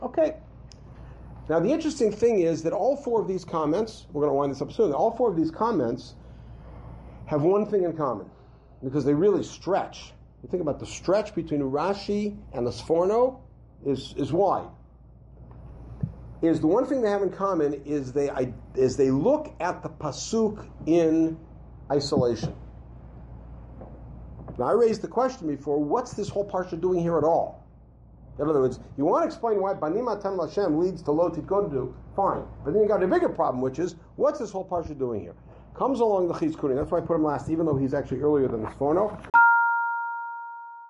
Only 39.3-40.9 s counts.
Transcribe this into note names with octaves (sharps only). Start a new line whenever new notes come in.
A#5 F6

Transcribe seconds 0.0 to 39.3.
Okay. Now the interesting thing is that all four of these comments, we're going to wind this up soon, all four of these comments have one thing in common because they really stretch. You think about the stretch between Rashi and the Sforno is, is wide. Is the one thing they have in common is they is they look at the pasuk in isolation. Now, I raised the question before what's this whole parsha doing here at all? In other words, you want to explain why Banim Atam Lashem leads to Lo Titkodu, fine. But then you got a bigger problem, which is what's this whole parsha doing here? Comes along the Chizkuni, that's why I put him last, even though he's actually earlier than the Sforno.